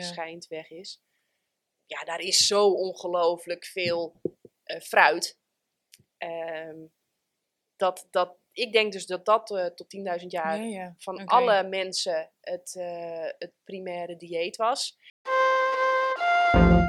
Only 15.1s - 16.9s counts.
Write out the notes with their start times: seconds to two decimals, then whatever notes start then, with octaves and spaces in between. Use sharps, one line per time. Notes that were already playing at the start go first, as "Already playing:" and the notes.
15.28 C5
15.77 C5
16.19 F5
16.54 A1 D#2 F3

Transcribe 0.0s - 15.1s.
schijnt, weg is. Ja, daar is zo ongelooflijk veel eh, fruit. Ehm, dat, dat, ik denk dus dat dat eh, tot 10.000 jaar Ja, ja. van alle mensen het, eh, het primaire dieet was.